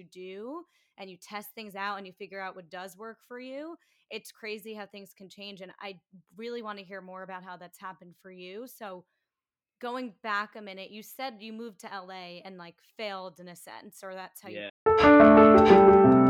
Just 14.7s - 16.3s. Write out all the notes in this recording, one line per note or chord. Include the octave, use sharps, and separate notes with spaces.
A4
D4
A3
A4
G4
G3
G4
C3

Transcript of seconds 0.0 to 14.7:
do and you test things out and you figure out what does work for you it's crazy how things can change and i really want to hear more about how that's happened for you so going back a minute you said you moved to la and like failed in a sense or that's how yeah.